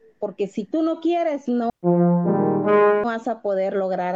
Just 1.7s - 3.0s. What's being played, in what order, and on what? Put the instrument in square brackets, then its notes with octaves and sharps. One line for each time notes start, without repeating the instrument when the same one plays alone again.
[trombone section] F3
A#2 D#3 G3 G#3
G#3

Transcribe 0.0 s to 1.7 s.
porque si tú no quieres, no